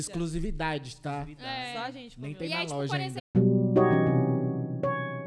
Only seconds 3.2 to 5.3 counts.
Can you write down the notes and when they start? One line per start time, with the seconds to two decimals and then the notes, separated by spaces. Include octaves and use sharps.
3.35 B2 F#3 G3
3.76 D#4 F#4 G4 C#5 D#5
3.91 E3 C#4
4.07 C3
4.83 C#5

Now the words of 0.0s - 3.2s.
exclusividade, tá? É. Só a gente Nem tem E na aí, tipo, loja por ainda.